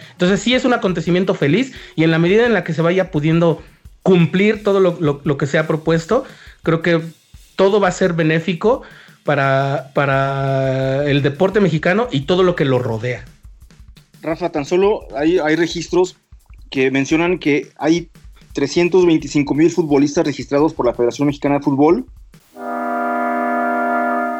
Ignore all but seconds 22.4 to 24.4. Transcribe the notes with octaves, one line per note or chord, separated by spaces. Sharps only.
B3 D#4 G4 D5 F5